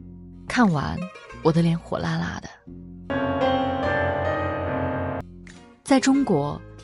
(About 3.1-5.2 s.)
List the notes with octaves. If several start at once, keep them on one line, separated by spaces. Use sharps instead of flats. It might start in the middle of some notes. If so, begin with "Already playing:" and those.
Already playing: F#1 F2 C3 C#4 C#5
C4 C5
F#1 F2 C3 D4 D5
D#4 D#5
F#1 F2 C3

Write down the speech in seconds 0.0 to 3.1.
看完。我的脸火辣辣的。